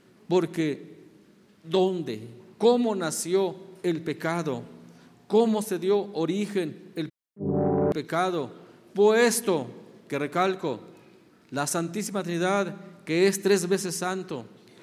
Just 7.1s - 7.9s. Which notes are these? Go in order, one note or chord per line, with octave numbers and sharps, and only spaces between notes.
F#2 D3 G3